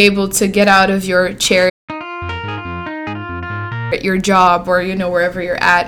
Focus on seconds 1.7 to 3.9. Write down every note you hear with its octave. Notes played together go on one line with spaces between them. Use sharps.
D#4
F4
F2
A#4
G#2 G#4
F4
F2
D#4
G#2 G#4
F4
F2
F4
G#2
A#2 A#4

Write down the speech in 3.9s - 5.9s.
at your job or you know wherever you're at